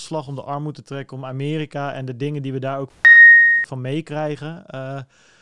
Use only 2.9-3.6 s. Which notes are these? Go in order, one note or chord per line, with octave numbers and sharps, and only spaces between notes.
A#6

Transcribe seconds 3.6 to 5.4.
van meekrijgen. Uh,